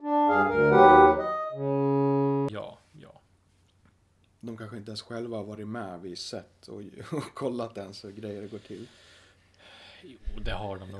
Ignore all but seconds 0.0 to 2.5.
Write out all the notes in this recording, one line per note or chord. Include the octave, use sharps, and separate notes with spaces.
D4
G2 G#4 F5
D2 A#4
D#2 F#3 G4 B4 F#5
D#5
C#3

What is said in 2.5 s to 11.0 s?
Ja, ja. De kanske inte ens själva har varit med vid set och, och kollat ens hur grejer går till. Jo, det har de nog.